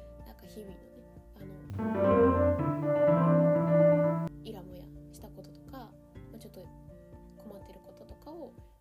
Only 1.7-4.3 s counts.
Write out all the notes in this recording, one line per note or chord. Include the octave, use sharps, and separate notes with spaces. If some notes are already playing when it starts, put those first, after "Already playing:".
Already playing: G2
A3
G3
C4
F2 A#3
C4
D4
D3 E4
D4
D4
E3 E4
C4
D4
D4
E3 E4
D4
D4
D4
E4